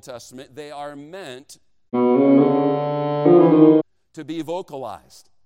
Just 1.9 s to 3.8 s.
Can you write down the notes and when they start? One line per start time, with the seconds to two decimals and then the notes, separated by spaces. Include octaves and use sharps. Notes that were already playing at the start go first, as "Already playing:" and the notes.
1.94 B2
2.15 C#3
2.38 D3
3.26 F3
3.39 E3
3.52 D#3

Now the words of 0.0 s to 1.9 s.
Testament, they are meant